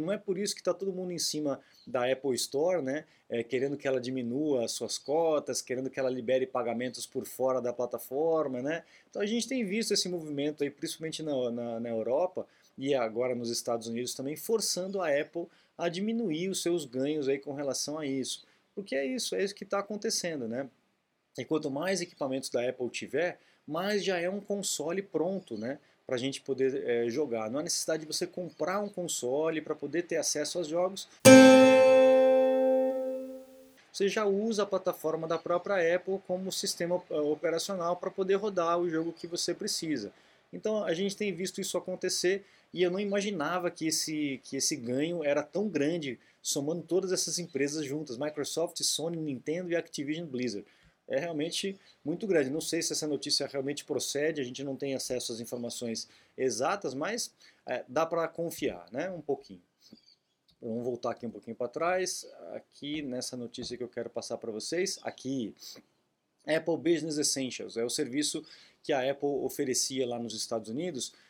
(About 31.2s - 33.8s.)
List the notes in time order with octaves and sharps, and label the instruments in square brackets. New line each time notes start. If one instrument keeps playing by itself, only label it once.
[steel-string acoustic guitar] C4 A4